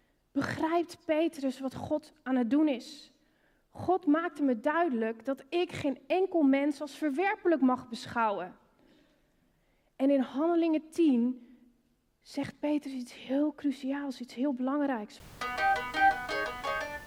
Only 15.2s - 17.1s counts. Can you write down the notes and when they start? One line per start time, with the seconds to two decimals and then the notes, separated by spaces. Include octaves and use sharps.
15.41 B3
15.58 D#4 G4
15.76 B3
15.94 D#4 G4
16.11 B3
16.29 D#4 G#4 C#5
16.46 B3
16.64 D#4 G#4 C#5
16.81 D4